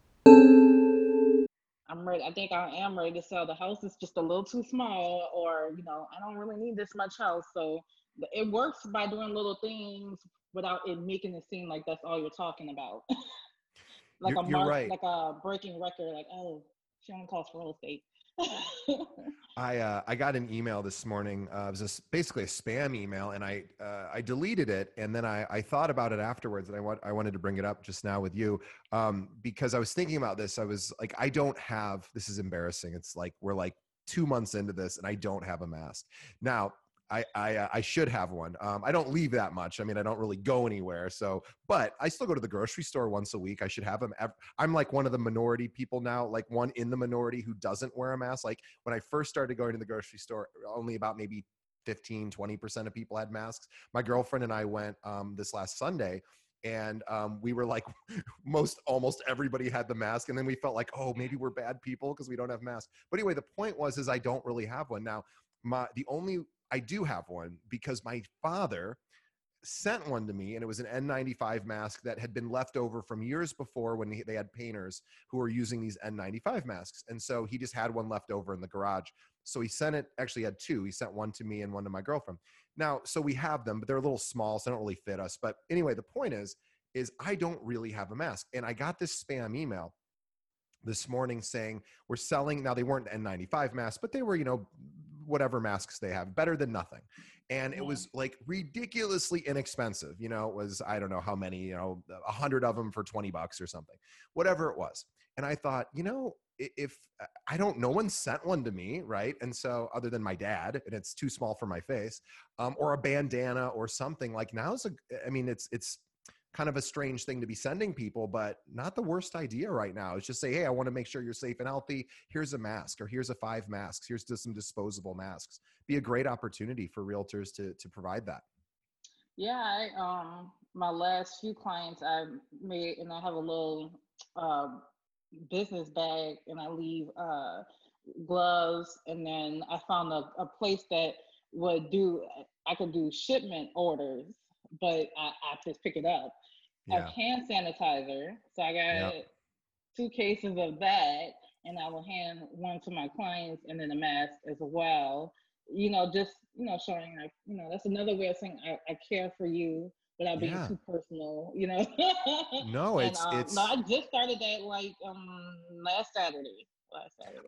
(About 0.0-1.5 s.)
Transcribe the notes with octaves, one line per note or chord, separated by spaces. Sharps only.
C4 C#4 G#4 A4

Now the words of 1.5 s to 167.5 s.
I'm ready. I think I am ready to sell. The house is just a little too small, or you know, I don't really need this much house. So it works by doing little things without it making it seem like that's all you're talking about. like you're, a mark, right. like a breaking record, like oh, she only calls for real estate. I uh, I got an email this morning. Uh, it was a, basically a spam email, and I uh, I deleted it, and then I, I thought about it afterwards, and I want I wanted to bring it up just now with you um, because I was thinking about this. I was like, I don't have. This is embarrassing. It's like we're like two months into this, and I don't have a mask now. I I, uh, I should have one. Um, I don't leave that much. I mean, I don't really go anywhere. So, but I still go to the grocery store once a week. I should have them. I'm like one of the minority people now, like one in the minority who doesn't wear a mask. Like when I first started going to the grocery store, only about maybe 15, 20% of people had masks. My girlfriend and I went um, this last Sunday and um, we were like most almost everybody had the mask and then we felt like oh maybe we're bad people because we don't have masks but anyway the point was is i don't really have one now my the only I do have one because my father sent one to me and it was an N95 mask that had been left over from years before when they had painters who were using these N95 masks. And so he just had one left over in the garage. So he sent it, actually had two. He sent one to me and one to my girlfriend. Now, so we have them, but they're a little small, so they don't really fit us. But anyway, the point is, is I don't really have a mask. And I got this spam email this morning saying we're selling now they weren't n95 masks but they were you know whatever masks they have better than nothing. And it was like ridiculously inexpensive you know it was i don't know how many you know a hundred of them for 20 bucks or something whatever it was. And i thought you know if i don't no one sent one to me right? And so other than my dad and it's too small for my face um, or a bandana or something like now's a i mean it's it's kind of a strange thing to be sending people, but not the worst idea right now. It's just say, hey, I want to make sure you're safe and healthy. Here's a mask, or here's a five masks. Here's just some disposable masks. Be a great opportunity for realtors to to provide that. Yeah, I, um, my last few clients I made, and I have a little uh, business bag, and I leave uh, gloves, and then I found a, a place that would do. I could do shipment orders but I, I just pick it up. Yeah. A hand sanitizer. So I got yep. two cases of that, and I will hand one to my clients and then a mask as well. You know, just you know, showing like you know, that's another way of saying I, I care for you without being yeah. too personal. You know. no, it's and, um, it's. No, I just started that like um last Saturday last Saturday.